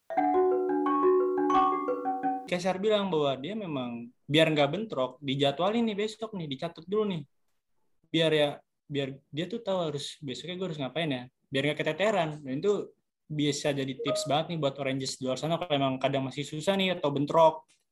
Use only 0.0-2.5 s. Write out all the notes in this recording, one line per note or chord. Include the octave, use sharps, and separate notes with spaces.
E5
D4 F#5
F#4
B4
D4
D4 C#6
F#4
B4
D4
C#6
C#4 D6
G4
B4
C#4
C#4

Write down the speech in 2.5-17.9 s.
Kaisar bilang bahwa dia memang biar nggak bentrok, dijadwalin nih besok nih, dicatat dulu nih. Biar ya, biar dia tuh tahu harus besoknya gue harus ngapain ya, biar nggak keteteran. Dan itu bisa jadi tips banget nih buat oranges di luar sana kalau emang kadang masih susah nih atau bentrok.